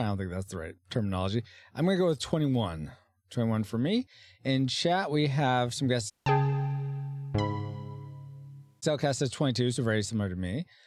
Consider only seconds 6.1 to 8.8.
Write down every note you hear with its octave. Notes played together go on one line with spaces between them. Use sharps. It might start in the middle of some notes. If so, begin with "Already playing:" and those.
C#3 G#4 G5 A5
G#2 B5